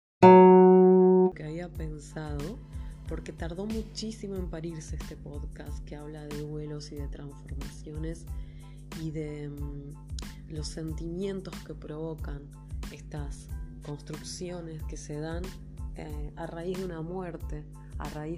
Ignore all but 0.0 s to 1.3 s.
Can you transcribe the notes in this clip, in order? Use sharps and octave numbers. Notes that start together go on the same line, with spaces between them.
F#3